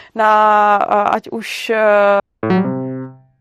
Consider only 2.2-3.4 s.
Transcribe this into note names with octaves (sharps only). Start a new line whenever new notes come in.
A2
F#3
G3
C3